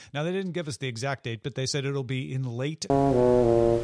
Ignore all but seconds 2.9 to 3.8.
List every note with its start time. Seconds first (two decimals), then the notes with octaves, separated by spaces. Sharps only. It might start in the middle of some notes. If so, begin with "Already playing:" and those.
Already playing: C#3
3.13 B2
3.43 A#2